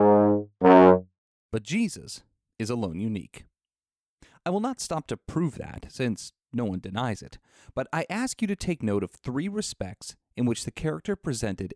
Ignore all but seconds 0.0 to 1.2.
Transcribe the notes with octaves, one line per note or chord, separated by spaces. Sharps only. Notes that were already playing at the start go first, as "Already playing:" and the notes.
Already playing: G#2
F#2